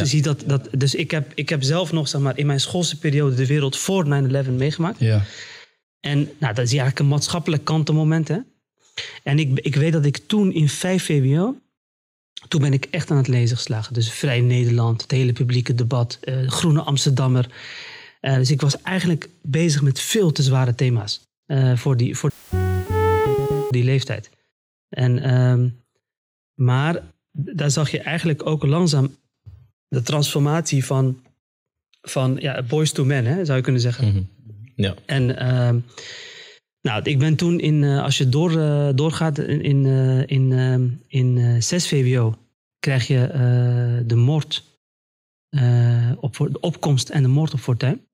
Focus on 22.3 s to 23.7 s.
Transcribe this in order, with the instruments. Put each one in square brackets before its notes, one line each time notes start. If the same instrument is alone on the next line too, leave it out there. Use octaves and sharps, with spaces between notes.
[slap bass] F#2 [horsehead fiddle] F#4
[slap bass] F#2 [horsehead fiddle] A4
[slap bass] C3 [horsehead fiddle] G#4
[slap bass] C#3
D3